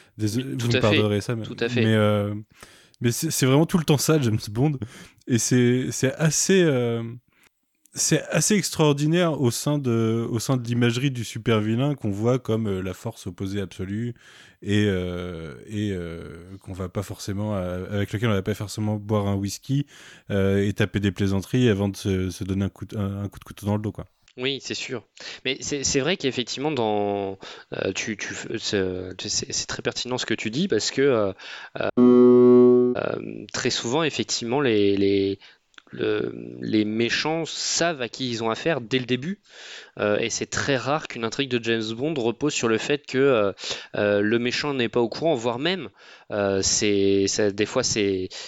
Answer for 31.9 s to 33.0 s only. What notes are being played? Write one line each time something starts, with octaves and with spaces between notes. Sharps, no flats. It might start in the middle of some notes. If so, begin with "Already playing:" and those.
B2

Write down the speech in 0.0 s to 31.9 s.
Désolé, vous me pardonnerez ça, mais, tout à fait. mais, euh, mais c'est vraiment tout le temps ça, James Bond, et c'est c'est assez euh, c'est assez extraordinaire au sein de au sein de l'imagerie du super vilain qu'on voit comme euh, la force opposée absolue et euh, euh, qu'on va pas forcément avec lequel on va pas forcément boire un whisky et taper des plaisanteries avant de se, donner un coup de, couteau dans le dos quoi. Oui, c'est sûr. Mais c'est vrai qu'effectivement, dans c'est très pertinent ce que tu dis parce que